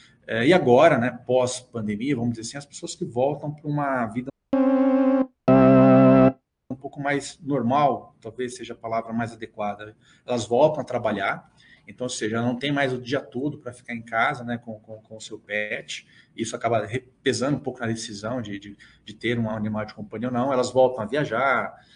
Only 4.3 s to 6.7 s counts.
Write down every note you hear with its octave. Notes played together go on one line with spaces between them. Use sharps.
C4 C#4
C3 G3 C4 E5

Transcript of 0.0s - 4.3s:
É, e agora, né, pós-pandemia, vamos dizer assim, as pessoas que voltam para uma vida